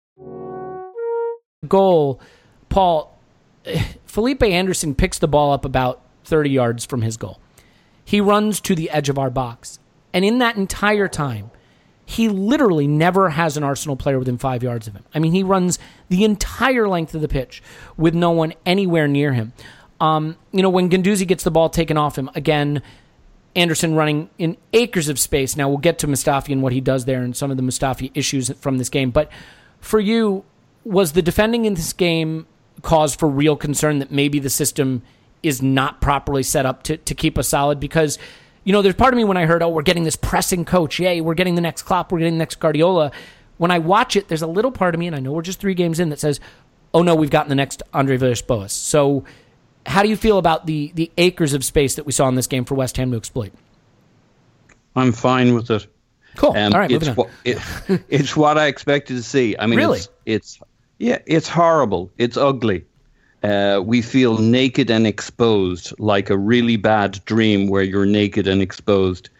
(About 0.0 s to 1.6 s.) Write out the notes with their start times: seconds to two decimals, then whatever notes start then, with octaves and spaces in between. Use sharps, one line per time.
0.19 D#2 C#3 F3 A#3 F#4
0.95 A#4